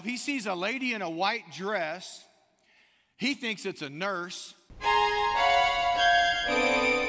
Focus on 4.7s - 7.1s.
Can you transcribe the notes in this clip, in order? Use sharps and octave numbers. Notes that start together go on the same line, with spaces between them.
G#4 G#5 A#5 C6
C#5 F5 F#5 B5
F5 G6 G#6
B3 C4 D4 A4 D#6 D7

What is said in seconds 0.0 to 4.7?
He sees a lady in a white dress. He thinks it's a nurse.